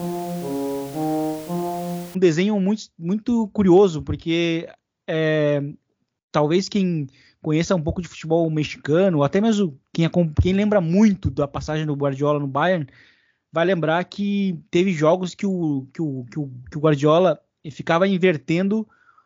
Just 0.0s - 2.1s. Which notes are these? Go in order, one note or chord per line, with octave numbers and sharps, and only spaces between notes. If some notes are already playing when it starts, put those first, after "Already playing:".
Already playing: F3
C#3
D#3
F3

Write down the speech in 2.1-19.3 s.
um desenho muito, muito curioso, porque é, talvez quem conheça um pouco de futebol mexicano, até mesmo quem, quem lembra muito da passagem do Guardiola no Bayern, vai lembrar que teve jogos que o, que o, que o, que o Guardiola ficava invertendo